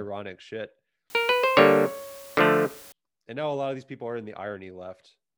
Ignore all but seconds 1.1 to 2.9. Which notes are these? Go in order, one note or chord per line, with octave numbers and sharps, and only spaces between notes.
A#4
B4
C5
D3 G3 A#3 C#5
D3 F3 A3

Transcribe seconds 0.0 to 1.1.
ironic shit.